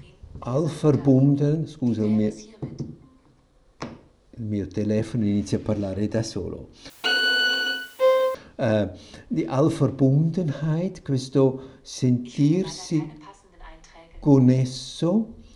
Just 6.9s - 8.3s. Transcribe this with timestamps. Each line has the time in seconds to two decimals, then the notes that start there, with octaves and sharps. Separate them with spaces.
7.04 F#6
7.99 C5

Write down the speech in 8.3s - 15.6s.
Uh, die Allverbundenheit, questo sentirsi connesso,